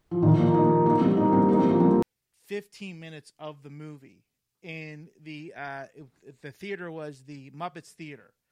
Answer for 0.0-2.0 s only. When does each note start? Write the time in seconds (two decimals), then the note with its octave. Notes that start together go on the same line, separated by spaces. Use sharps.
0.11 F3
0.22 A#2 D#3
0.38 F3 A#3
0.54 A#3 D#4
0.86 A#3 D#4
1.01 G3 C4
1.17 A#3 D#4
1.32 G3 C4
1.49 A#3 D#4
1.59 G3 C4
1.70 F3 A#3
1.80 G3 C4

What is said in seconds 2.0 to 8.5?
fifteen minutes of the movie. In the uh, it- the theater was the Muppets Theater.